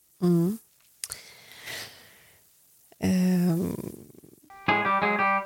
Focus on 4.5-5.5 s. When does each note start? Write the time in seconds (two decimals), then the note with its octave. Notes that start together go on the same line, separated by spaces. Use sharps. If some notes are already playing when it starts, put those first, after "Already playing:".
Already playing: G4
4.68 A2 G#3 G#4
4.85 G3 G4
5.02 F#3 G#3 G#4
5.19 G3 G4